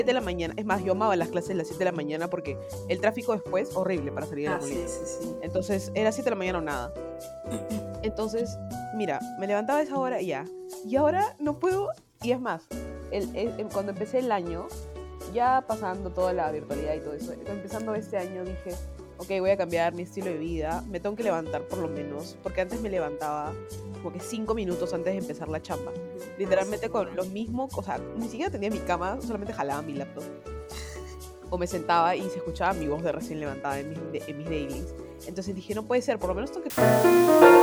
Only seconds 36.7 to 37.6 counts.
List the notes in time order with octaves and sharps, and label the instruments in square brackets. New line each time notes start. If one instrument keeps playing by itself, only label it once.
[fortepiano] B2 A3
F4
D#4
F4 A#4 C5 C#5 A5 F6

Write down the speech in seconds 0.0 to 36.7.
de la mañana. Es más, yo amaba las clases a las 7 de la mañana porque el tráfico después, horrible para salir a la Ah, sí, Molina. sí, sí. Entonces era 7 de la mañana o nada. Entonces, mira, me levantaba a esa hora y ya. Y ahora no puedo. Y es más, el- el- el- cuando empecé el año, ya pasando toda la virtualidad y todo eso, empezando este año dije, ok, voy a cambiar mi estilo de vida, me tengo que levantar por lo menos, porque antes me levantaba como que 5 minutos antes de empezar la chamba. Literalmente con lo mismo, o sea, ni siquiera tenía mi cama, solamente jalaba mi laptop. O me sentaba y se escuchaba mi voz de recién levantada en mis, en mis dailies. Entonces dije, no puede ser, por lo menos tengo que